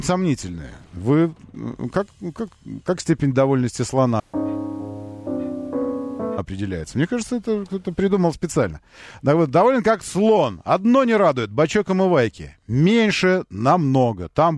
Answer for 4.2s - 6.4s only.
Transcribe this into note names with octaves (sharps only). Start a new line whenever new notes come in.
G#2 C#4 D#4
G#2
F2 C4 D4
F2 B3 C#4
A3 B3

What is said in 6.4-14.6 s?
определяется? Мне кажется, это кто-то придумал специально. Так вот, доволен как слон. Одно не радует. Бачок омывайки. Меньше намного. Там